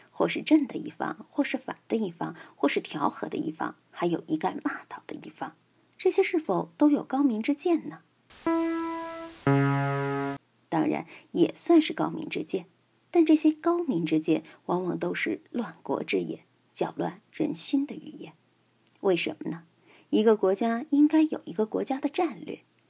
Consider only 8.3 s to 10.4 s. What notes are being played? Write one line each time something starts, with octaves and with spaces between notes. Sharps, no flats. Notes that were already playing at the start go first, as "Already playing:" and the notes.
E4
C#3